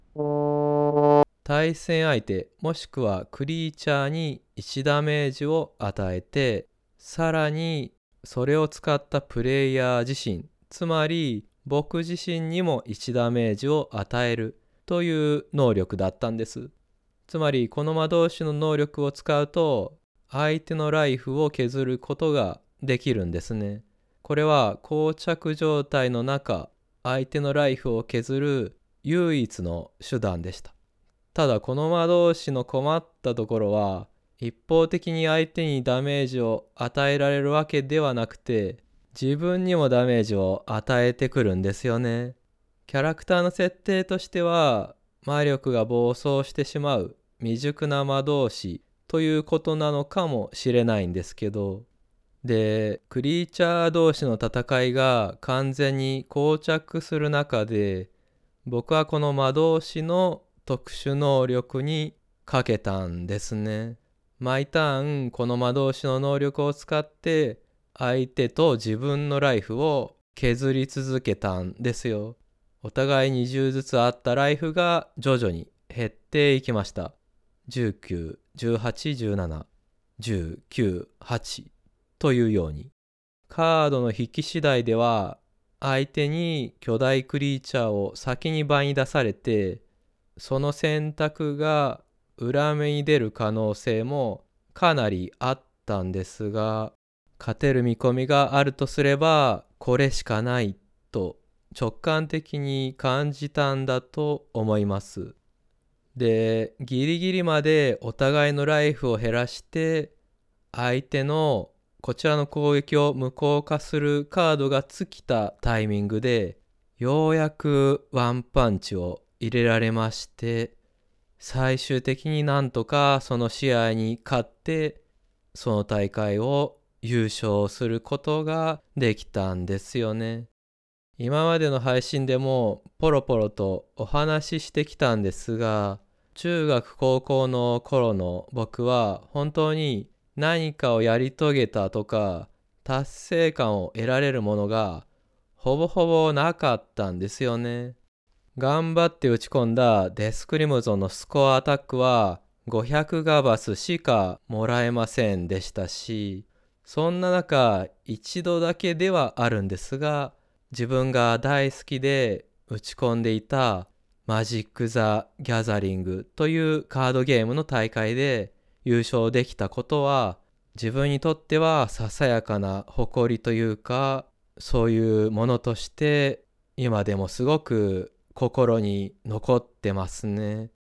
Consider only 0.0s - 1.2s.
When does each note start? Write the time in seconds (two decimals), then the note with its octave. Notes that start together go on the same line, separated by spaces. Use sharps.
0.17 D3
0.92 D3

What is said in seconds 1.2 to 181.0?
対戦相手もしくはクリーチャーに1ダメージを与えて、さらにそれを使ったプレイヤー自身、つまり僕自身にも1ダメージを与えるという能力だったんです。つまりこの魔導士の能力を使うと相手のライフを削ることができるんですね。これは膠着状態の中、相手のライフを削る唯一の手段でした。ただこの魔導士の困ったところは、一方的に相手にダメージを与えられるわけではなくて、自分にもダメージを与えてくるんですよね。キャラクターの設定としては、魔力が暴走してしまう未熟な魔導士ということなのかもしれないんですけど、で、クリーチャー同士の戦いが完全に膠着する中で、僕はこの魔導士の特殊能力にかけたんですね。毎ターンこの魔導士の能力を使って相手と自分のライフを削り続けたんですよ。お互い20ずつあったライフが徐々に減っていきました。19、18、17、19、8 というように。カードの引き次第では相手に巨大クリーチャーを先に場に出されてその選択が裏目に出る可能性もかなりあったんですが勝てる見込みがあるとすればこれしかないと直感的に感じたんだと思います。で、ギリギリまでお互いのライフを減らして相手のこちらの攻撃を無効化するカードが尽きたタイミングでようやくワンパンチを入れられまして最終的になんとかその試合に勝ってその大会を優勝することができたんですよね。今までの配信でもポロポロとお話ししてきたんですが、中学高校の頃の僕は本当に何かをやり遂げたとか達成感を得られるものがほぼほぼなかったんですよね。頑張って打ち込んだデスクリムゾンのスコアアタックは500ガバスしかもらえませんでしたし、そんな中、一度だけではあるんですが、自分が大好きで打ち込んでいたマジック・ザ・ギャザリングというカードゲームの大会で優勝できたことは自分にとってはささやかな誇りというかそういうものとして今でもすごく心に残ってますね。